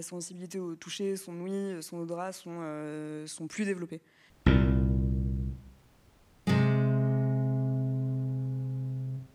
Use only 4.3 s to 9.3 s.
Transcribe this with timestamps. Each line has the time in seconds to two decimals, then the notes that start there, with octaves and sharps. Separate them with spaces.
4.46 C2 A#2
6.47 C3 G#3